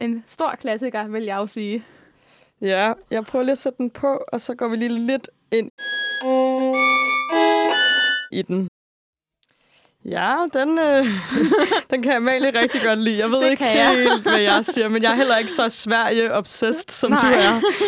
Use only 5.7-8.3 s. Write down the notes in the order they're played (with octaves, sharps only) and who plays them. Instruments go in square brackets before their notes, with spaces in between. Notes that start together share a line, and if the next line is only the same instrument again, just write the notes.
[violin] G#6
C4
D6 C#7
E4 G#4
F#6 A6